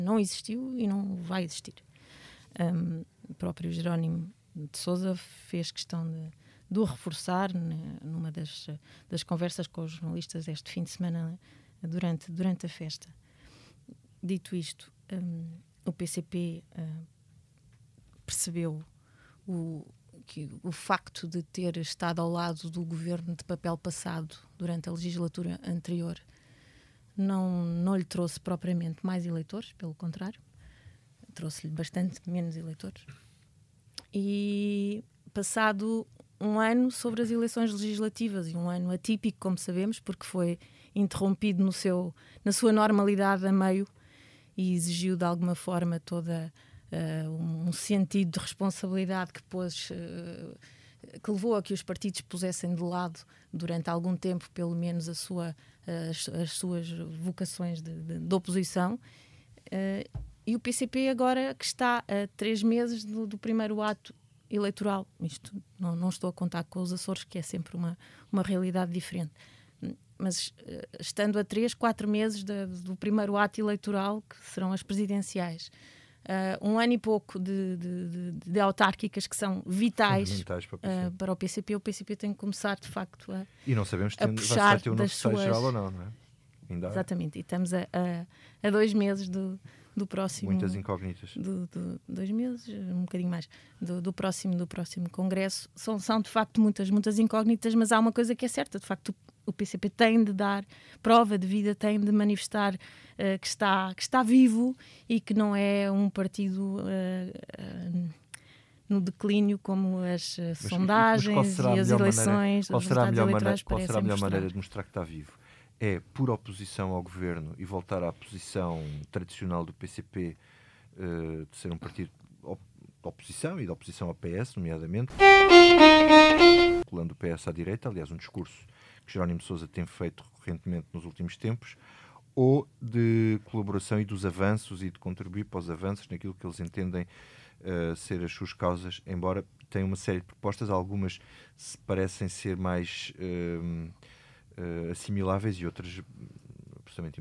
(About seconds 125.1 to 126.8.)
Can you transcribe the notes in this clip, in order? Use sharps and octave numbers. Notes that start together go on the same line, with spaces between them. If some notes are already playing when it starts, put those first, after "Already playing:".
G4
F4
D#4
D#4
F4